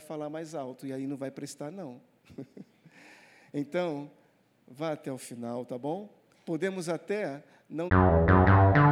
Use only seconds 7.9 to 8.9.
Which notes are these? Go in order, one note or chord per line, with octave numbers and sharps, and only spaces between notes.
F#2
E2
F#2
G2
D3